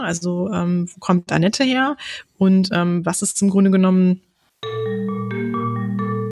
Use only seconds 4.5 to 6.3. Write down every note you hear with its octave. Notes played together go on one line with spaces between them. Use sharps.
A#2 A4
G3
A#2
A#3 G4
A#2
G3
A#2 A4